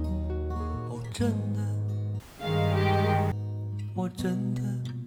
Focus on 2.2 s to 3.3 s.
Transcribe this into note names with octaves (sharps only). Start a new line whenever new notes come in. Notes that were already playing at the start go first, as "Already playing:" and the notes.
G2 D#3 G#3 F5
G4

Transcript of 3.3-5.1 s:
我真的